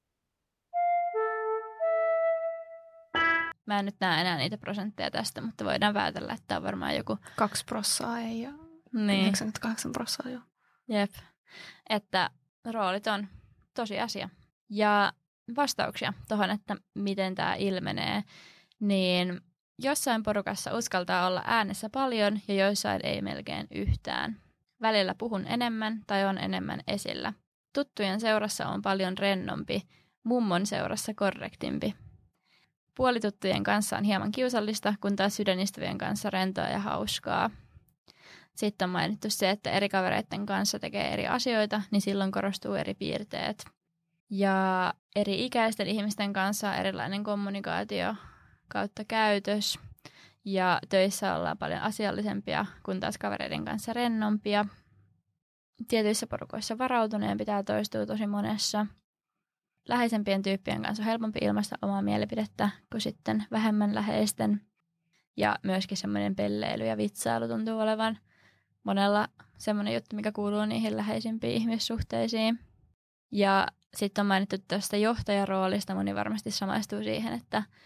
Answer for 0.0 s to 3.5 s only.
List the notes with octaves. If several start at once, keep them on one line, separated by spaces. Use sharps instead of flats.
F5
A4
E5
E4 G#6 F#7